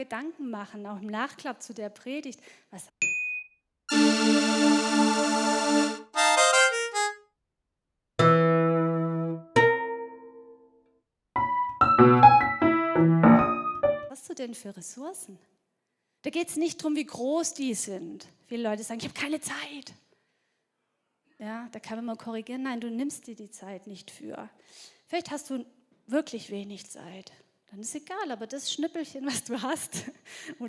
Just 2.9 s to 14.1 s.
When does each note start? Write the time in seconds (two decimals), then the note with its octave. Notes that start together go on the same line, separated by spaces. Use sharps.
3.02 D#7
3.89 A3 D4 A5 F6
6.16 D#4 F5 A5
6.37 C5 D#5 F5
6.53 C5 G5 F6
6.72 A#4
6.95 G#4
8.19 E3
9.56 A#4
11.36 B5
11.81 E6
11.98 B2
12.23 G#5
12.41 B6
12.62 E4
12.95 E3
13.23 A#1
13.39 D#6
13.83 D5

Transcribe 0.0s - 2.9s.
Gedanken machen, auch im Nachklapp zu der Predigt. Was